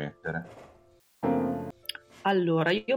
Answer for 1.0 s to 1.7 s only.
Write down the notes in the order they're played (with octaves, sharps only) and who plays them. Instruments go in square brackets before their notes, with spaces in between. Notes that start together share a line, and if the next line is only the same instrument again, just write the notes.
[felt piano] F#2 C#3 F3 A3 D4 [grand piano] A#3 C4